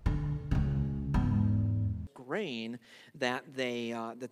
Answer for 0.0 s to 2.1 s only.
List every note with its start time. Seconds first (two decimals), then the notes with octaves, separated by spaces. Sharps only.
0.06 D3
0.51 C#2 C#3
1.14 E2 G#2